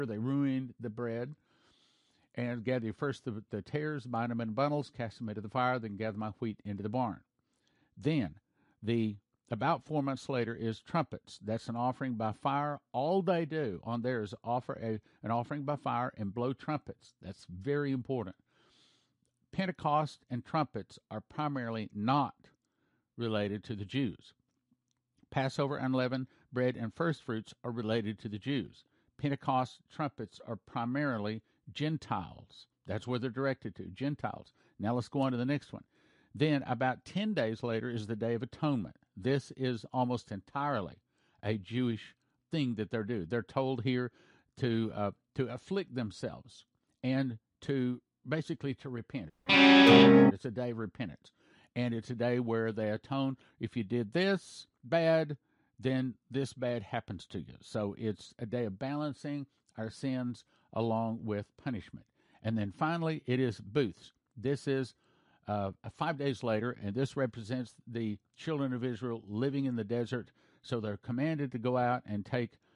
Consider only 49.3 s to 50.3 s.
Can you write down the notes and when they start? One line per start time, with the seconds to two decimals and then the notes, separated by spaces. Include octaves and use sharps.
49.49 F#3 G3 C#4
49.86 D#2 G#2 C3 A#4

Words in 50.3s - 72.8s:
It's a day of repentance, and it's a day where they atone. If you did this bad, then this bad happens to you. So it's a day of balancing our sins along with punishment. And then finally, it is booths. This is uh, five days later, and this represents the children of Israel living in the desert. So they're commanded to go out and take